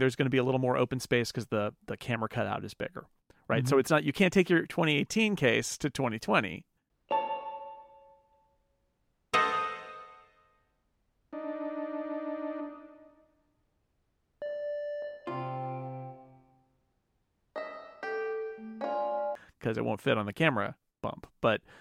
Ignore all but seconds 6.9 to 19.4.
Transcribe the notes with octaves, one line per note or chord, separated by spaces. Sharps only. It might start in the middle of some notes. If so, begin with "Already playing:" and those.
C#5 A5
A4 C5 D#5 F#5
D4 D#4
D5
C3 F4 G5
D#5 E5
G4 A4
A3
C#4 F4 D5 G#5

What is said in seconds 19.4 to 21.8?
because it won't fit on the camera bump, but